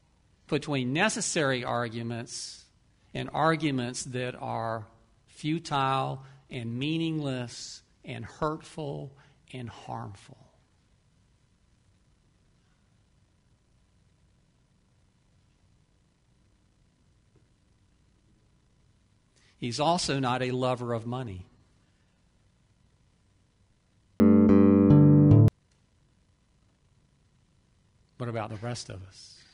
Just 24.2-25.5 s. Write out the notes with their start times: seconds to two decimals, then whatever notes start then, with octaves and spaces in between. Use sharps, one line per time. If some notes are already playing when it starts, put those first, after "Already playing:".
Already playing: G2 A3
24.49 G2
24.90 D3
25.31 A2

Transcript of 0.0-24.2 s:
between necessary arguments and arguments that are futile and meaningless and hurtful and harmful. He's also not a lover of money.